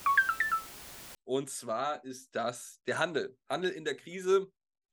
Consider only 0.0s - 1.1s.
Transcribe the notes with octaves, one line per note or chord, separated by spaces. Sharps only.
C#6
G6
E6
A6
E6